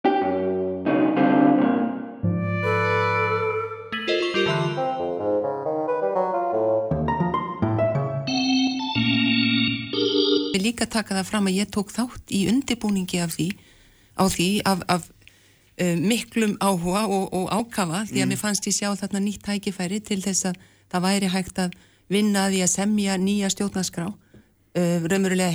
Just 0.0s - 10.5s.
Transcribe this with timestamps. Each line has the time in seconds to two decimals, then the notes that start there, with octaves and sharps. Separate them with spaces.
0.05 G4
0.21 F#2
0.86 B1 C#3 D#4
1.16 C2 D3 G3 C4 F4
1.58 C2 A#2
2.23 G#2 F3 D5
2.64 A4 B4
3.92 A3 G#6 B6 D#7 F#7
4.08 F4 A4 A#4 C5 D#5
4.20 F4 C#6 G7
4.34 G3 F4 G4 A#4
4.46 D3 E3 E5 C6 F#6
4.77 C4
5.00 F2
5.19 G#2
5.43 C#3
5.66 D#3
5.88 B4
6.02 G3
6.15 F#3
6.33 F4
6.53 A2
6.91 D#2
7.08 A#5
7.20 F3
7.34 C6
7.62 A2
7.79 E5
7.95 C#3
8.27 C4 F#5
8.79 A5
8.95 A#2 A3 A#3 C#4
9.93 D4 G4 G#4 A#4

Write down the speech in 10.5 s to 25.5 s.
vil líka taka það fram að ég tók þátt í undibúningi af því á því af, af uh, miklum áhuga og, og ákafa því að mm. mér fannst ég sjá þarna nýtt tækifæri til þess að það væri hægt að vinna því að semja nýja stjórnaskrá raunverulega